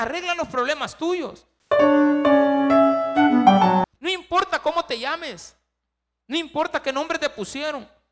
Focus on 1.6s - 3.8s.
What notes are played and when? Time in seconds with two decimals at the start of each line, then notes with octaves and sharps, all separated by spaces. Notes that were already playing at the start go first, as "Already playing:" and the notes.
1.71 D5
1.79 D4 C#5
2.25 C#4 D5
2.70 E5
3.16 D4 F#5
3.31 B3
3.46 G3 G5
3.61 F#3 A5